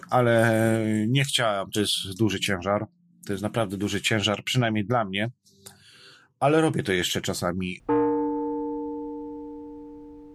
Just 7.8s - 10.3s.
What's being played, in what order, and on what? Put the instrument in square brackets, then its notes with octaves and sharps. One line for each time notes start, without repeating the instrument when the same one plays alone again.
[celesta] D4 A#4 A5